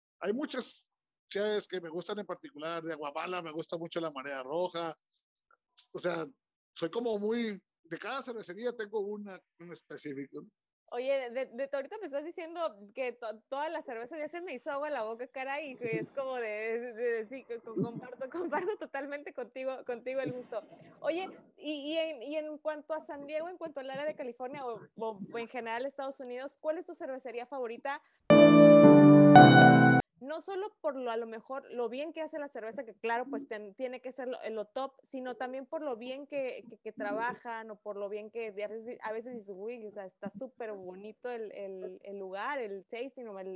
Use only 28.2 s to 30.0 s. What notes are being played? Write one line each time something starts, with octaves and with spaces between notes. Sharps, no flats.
E3 A3 D4 D5
D3 G3 D4
C3 E3 A3 C4 F#5
F#5